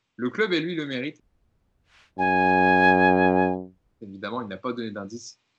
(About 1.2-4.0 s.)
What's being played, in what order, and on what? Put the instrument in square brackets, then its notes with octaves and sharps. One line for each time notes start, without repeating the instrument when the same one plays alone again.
[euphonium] F#2 [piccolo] G#5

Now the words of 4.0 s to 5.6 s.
Évidemment, il n'a pas donné d'indice